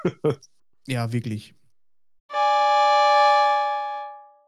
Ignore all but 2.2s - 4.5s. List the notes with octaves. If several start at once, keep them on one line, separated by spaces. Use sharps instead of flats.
D5 G#5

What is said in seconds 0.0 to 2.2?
ja, wirklich.